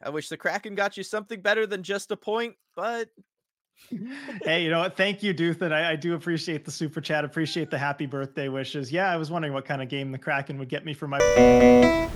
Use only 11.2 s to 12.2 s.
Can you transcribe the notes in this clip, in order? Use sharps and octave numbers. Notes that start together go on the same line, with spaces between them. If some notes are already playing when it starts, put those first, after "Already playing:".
Already playing: B4 D5
B2
B2
E4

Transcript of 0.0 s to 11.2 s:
I wish the Kraken got you something better than just a point, but hey, you know what? Thank you, Duthan. I, I, do appreciate the super chat. Appreciate the happy birthday wishes. Yeah, I was wondering what kind of game the Kraken would get me for my